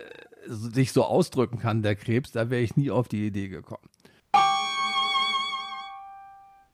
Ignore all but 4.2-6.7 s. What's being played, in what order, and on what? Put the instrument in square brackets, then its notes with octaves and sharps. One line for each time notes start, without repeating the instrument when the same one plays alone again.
[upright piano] G5 D6 [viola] C#6